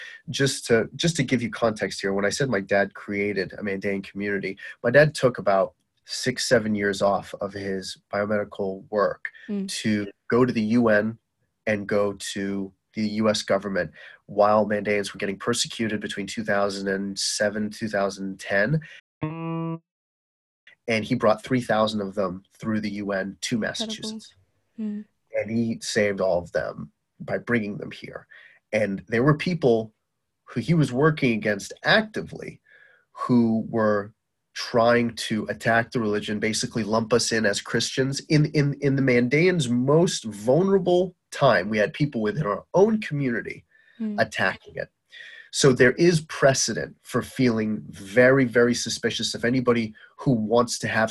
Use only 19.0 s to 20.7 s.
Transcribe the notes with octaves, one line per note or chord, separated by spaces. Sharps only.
D#3
E3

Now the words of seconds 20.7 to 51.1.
and he brought 3000 of them through the UN to Massachusetts. Mm. and he saved all of them by bringing them here. And there were people who he was working against actively who were trying to attack the religion basically lump us in as Christians. In in in the Mandaeans most vulnerable time we had people within our own community Mm. attacking it. So there is precedent for feeling very, very suspicious of anybody who wants to have